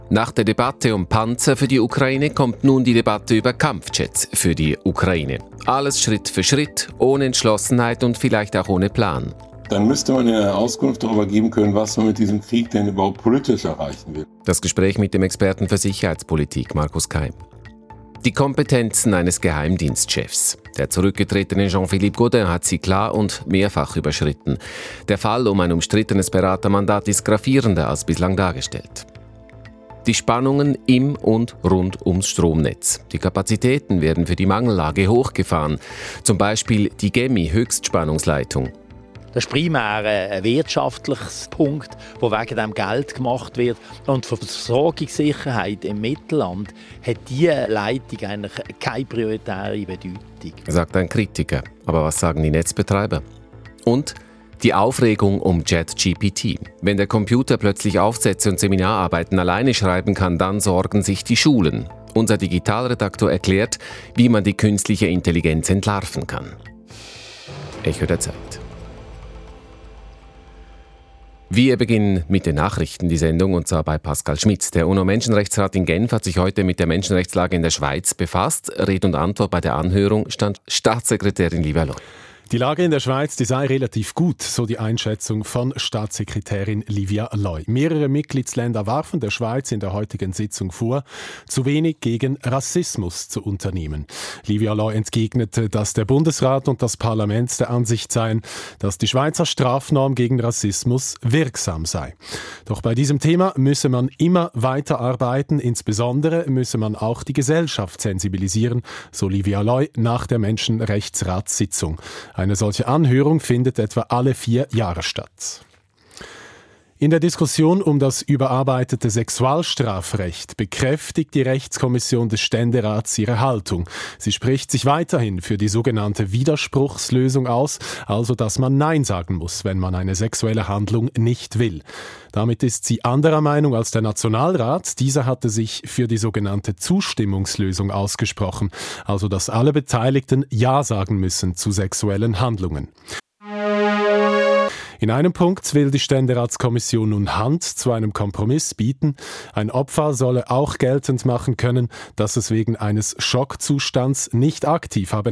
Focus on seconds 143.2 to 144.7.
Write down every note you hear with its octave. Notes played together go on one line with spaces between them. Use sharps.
G#3
C#5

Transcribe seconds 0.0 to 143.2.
Nach der Debatte um Panzer für die Ukraine kommt nun die Debatte über Kampfjets für die Ukraine. Alles Schritt für Schritt, ohne Entschlossenheit und vielleicht auch ohne Plan. Dann müsste man eine Auskunft darüber geben können, was man mit diesem Krieg denn überhaupt politisch erreichen will. Das Gespräch mit dem Experten für Sicherheitspolitik, Markus Keim. Die Kompetenzen eines Geheimdienstchefs. Der zurückgetretene Jean-Philippe Gaudin hat sie klar und mehrfach überschritten. Der Fall um ein umstrittenes Beratermandat ist gravierender als bislang dargestellt. Die Spannungen im und rund ums Stromnetz. Die Kapazitäten werden für die Mangellage hochgefahren. Zum Beispiel die GEMI-Höchstspannungsleitung. Das ist primär ein wirtschaftliches Punkt, wo wegen dem Geld gemacht wird. Und für die Versorgungssicherheit im Mittelland hat diese Leitung eigentlich keine prioritäre Bedeutung. Sagt ein Kritiker. Aber was sagen die Netzbetreiber? Und die Aufregung um JetGPT. Wenn der Computer plötzlich Aufsätze und Seminararbeiten alleine schreiben kann, dann sorgen sich die Schulen. Unser Digitalredaktor erklärt, wie man die künstliche Intelligenz entlarven kann. Echo der Zeit. Wir beginnen mit den Nachrichten, die Sendung, und zwar bei Pascal Schmitz. Der UNO-Menschenrechtsrat in Genf hat sich heute mit der Menschenrechtslage in der Schweiz befasst. Rede und Antwort bei der Anhörung stand Staatssekretärin Livia Loh. Die Lage in der Schweiz die sei relativ gut, so die Einschätzung von Staatssekretärin Livia Loy. Mehrere Mitgliedsländer warfen der Schweiz in der heutigen Sitzung vor, zu wenig gegen Rassismus zu unternehmen. Livia Loy entgegnete, dass der Bundesrat und das Parlament der Ansicht seien, dass die Schweizer Strafnorm gegen Rassismus wirksam sei. Doch bei diesem Thema müsse man immer weiter arbeiten, insbesondere müsse man auch die Gesellschaft sensibilisieren, so Livia Loy nach der Menschenrechtsratssitzung. Eine solche Anhörung findet etwa alle vier Jahre statt. In der Diskussion um das überarbeitete Sexualstrafrecht bekräftigt die Rechtskommission des Ständerats ihre Haltung. Sie spricht sich weiterhin für die sogenannte Widerspruchslösung aus, also dass man Nein sagen muss, wenn man eine sexuelle Handlung nicht will. Damit ist sie anderer Meinung als der Nationalrat. Dieser hatte sich für die sogenannte Zustimmungslösung ausgesprochen, also dass alle Beteiligten Ja sagen müssen zu sexuellen Handlungen.